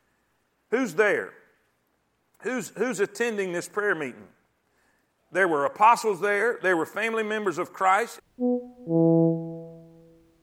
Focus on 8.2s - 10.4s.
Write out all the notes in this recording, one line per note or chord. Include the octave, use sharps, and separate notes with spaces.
B3
E3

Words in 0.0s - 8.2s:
Who's there? Who's, who's attending this prayer meeting? There were apostles there. There were family members of Christ.